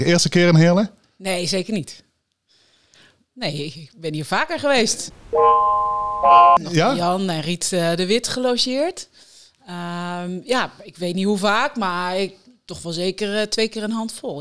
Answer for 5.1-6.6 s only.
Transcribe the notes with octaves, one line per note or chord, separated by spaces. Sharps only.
A#4 D#5 G#5 C6
C#5 F5 G#5 C6